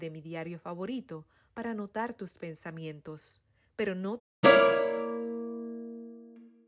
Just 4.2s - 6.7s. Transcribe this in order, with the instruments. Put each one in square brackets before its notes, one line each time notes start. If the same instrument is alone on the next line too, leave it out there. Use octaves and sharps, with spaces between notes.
[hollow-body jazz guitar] A#3 E4 C#5 D5 F5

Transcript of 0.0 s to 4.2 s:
de mi diario favorito para anotar tus pensamientos pero no